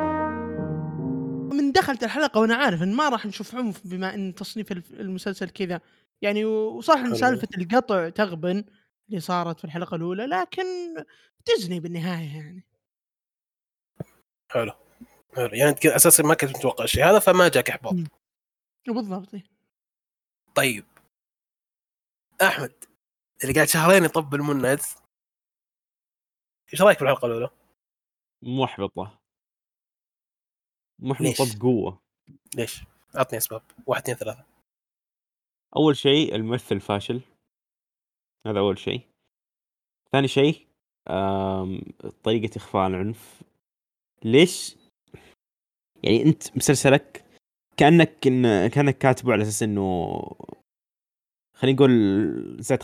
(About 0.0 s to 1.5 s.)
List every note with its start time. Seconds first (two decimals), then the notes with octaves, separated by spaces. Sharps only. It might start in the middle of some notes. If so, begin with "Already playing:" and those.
Already playing: F2 D#4
0.19 A#3
0.58 D#3
0.98 C3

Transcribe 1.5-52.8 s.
من دخلت الحلقة وأنا عارف إن ما راح نشوف عنف بما إن تصنيف المسلسل كذا. يعني وصح ان. سالفة القطع تغبن اللي صارت في الحلقة الأولى لكن ديزني بالنهاية يعني. حلو. حلو. يعني انت أساسا ما كنت متوقع الشيء هذا فما جاك إحباط. بالضبط. طيب. أحمد اللي قاعد شهرين يطبل مون إيش رأيك بالحلقة الأولى؟ محبطة. ليش؟ محبطه بقوة. ليش؟ أعطني أسباب. واحد اثنين ثلاثة. أول شيء الممثل فاشل. هذا أول شيء. ثاني شيء آم، طريقة إخفاء العنف. ليش؟ يعني أنت مسلسلك كأنك إن كأنك كاتبه على أساس إنه خلينا نقول زائد